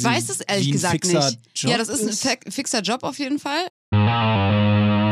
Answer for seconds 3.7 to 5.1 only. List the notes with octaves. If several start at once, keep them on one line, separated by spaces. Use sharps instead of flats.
G#2
A#2
A2
G2
G#2